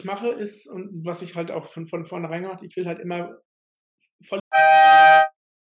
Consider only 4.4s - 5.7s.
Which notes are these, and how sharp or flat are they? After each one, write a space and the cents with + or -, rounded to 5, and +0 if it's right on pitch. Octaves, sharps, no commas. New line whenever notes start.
D#5 +20 G5 +0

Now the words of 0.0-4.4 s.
mache ist, und was ich halt auch von, von vornherein gemacht, ich will halt immer voll